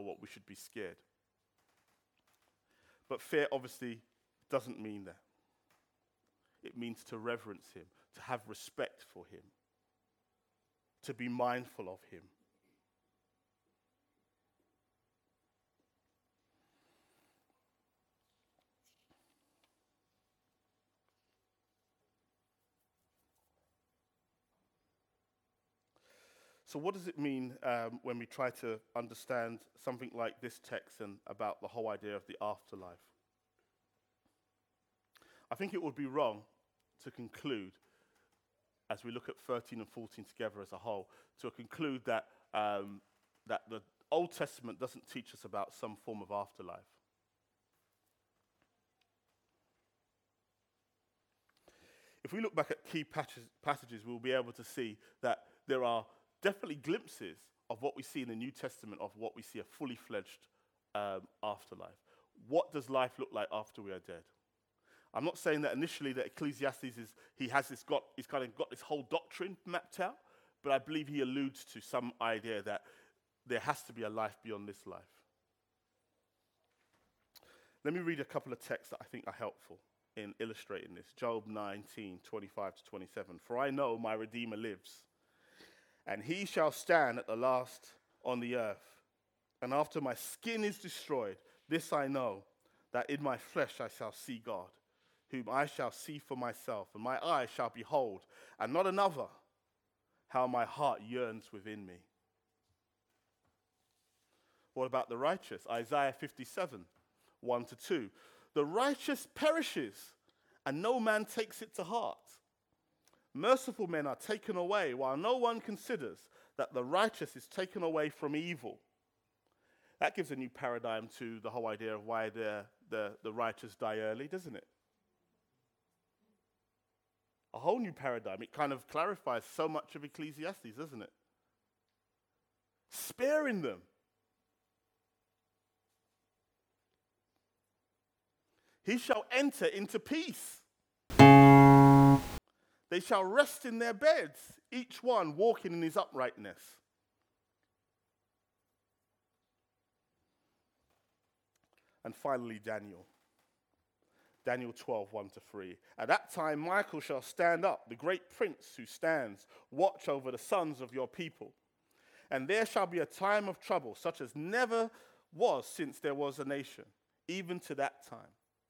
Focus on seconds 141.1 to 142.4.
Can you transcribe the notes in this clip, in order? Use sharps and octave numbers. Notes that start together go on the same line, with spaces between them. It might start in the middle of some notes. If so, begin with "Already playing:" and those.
C#3